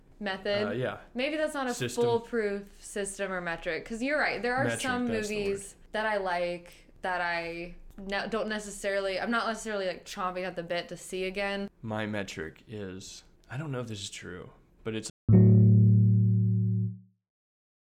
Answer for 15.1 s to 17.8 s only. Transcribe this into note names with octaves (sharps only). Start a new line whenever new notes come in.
A2 F#3